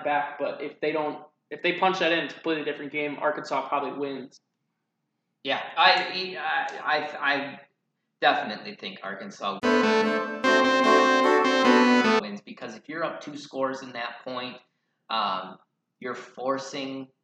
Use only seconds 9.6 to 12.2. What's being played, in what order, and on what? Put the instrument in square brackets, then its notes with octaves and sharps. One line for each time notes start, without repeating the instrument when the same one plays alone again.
[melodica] A3 D4 A4 C5 [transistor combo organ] B3
[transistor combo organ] A3
[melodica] A3 D4 A4 C5
[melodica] A3 D4 F#4 C5 [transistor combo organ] C4
[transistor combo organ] C4
[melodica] A3 D4 F#4 C5 [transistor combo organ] C4
[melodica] D4 F#4 A4
[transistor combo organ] C4
[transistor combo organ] B3 [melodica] D4 F#4 A4
[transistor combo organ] A3 [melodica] B3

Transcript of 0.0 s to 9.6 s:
back. But if they don't, if they punch that in, it's a completely different game. Arkansas probably wins. Yeah, I, I, I, I definitely think Arkansas